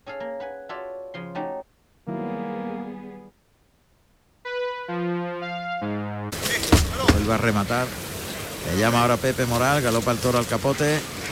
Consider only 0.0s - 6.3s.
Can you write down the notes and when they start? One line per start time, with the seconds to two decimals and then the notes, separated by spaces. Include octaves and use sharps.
0.06 C#4 G#4 A4 F5
0.20 A#3
0.40 B4 F#5 G#5
0.69 F4 F#4 A4 C#5 D5 E5
1.14 C#3 F3 C6
1.35 A3 C#4 D#4 F#4 G4
2.07 D#3 F#3 G3 A#3 B3 E4 G#4
4.45 B4
4.88 F3
5.42 F5
5.81 G#2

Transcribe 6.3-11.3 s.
Vuelve a rematar. Le llama ahora Pepe Moral, galopa el toro al capote.